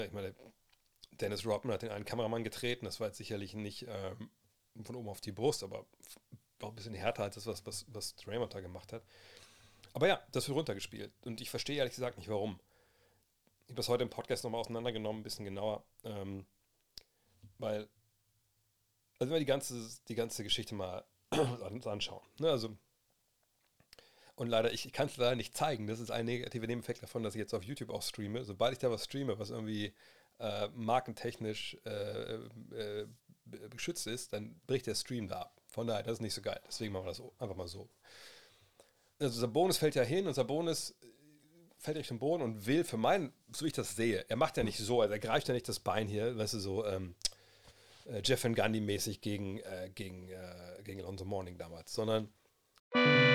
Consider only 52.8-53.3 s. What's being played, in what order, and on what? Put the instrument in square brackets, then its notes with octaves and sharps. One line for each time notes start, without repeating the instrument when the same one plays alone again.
[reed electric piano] B3 [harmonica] B4 D5
[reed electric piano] D3
C3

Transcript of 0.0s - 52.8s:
Ich meine, Dennis Rodman hat den einen Kameramann getreten, das war jetzt sicherlich nicht, ähm, von oben auf die Brust, aber auch ein bisschen härter als das, was, was, was Draymond da gemacht hat. Aber ja, das wird runtergespielt. Und ich verstehe ehrlich gesagt nicht, warum. Ich habe das heute im Podcast nochmal auseinandergenommen, ein bisschen genauer. Ähm, weil, also wenn wir die ganze, die ganze Geschichte mal uns anschauen. Ne? Also, und leider, ich kann es leider nicht zeigen. Das ist ein negativer Nebeneffekt davon, dass ich jetzt auf YouTube auch streame. Sobald ich da was streame, was irgendwie äh, markentechnisch äh, äh, geschützt ist, dann bricht der Stream da ab. Von daher, das ist nicht so geil. Deswegen machen wir das einfach mal so. Also Sabonis fällt ja hin und Sabonis fällt durch den Boden und will für meinen, so wie ich das sehe, er macht ja nicht so, also er greift ja nicht das Bein hier, weißt du, so ähm, äh, Jeff Van Gundy mäßig gegen, äh, gegen, äh, gegen Alonso Morning damals, sondern